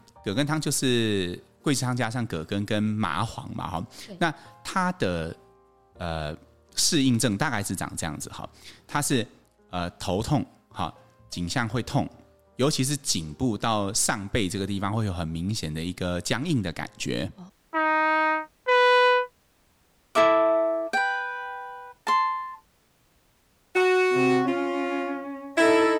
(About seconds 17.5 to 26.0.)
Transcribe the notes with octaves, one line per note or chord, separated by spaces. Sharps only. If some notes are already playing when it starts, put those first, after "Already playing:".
D#4
B4
E4 A4 E5 D6
B4 G5
A5 C6
F#4
C3
C#4 F4
D#4 E4 A4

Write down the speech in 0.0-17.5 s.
葛根汤就是桂枝汤加上葛根跟麻黄嘛，哈，那它的呃适应症大概是长这样子，哈，它是呃头痛，哈，颈项会痛，尤其是颈部到上背这个地方会有很明显的一个僵硬的感觉，